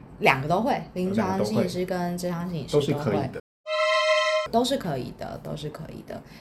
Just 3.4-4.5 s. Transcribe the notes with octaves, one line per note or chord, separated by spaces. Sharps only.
D#5 C6 E6 B6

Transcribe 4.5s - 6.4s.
都是可以的，都是可以的，